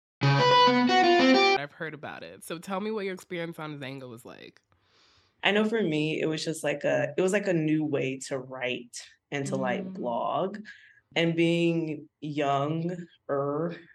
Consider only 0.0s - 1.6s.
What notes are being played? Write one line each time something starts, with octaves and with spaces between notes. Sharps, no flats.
C#3
B4
B4
B3
F#4
F4
C4
G4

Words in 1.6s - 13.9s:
I've heard about it. So tell me what your experience on Xanga was like. I know for me, it was just like a, it was like a new way to write and to mm. like blog. And being younger